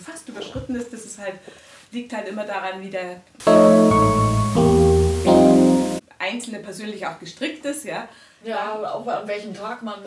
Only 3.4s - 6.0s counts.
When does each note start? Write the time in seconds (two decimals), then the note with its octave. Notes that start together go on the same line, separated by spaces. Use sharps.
3.47 F3 A3 D#4 C#5 E5
3.90 A1 G#2 C#6
4.55 E2 A#3 G4
5.25 F3 G3 C4 D#4 F4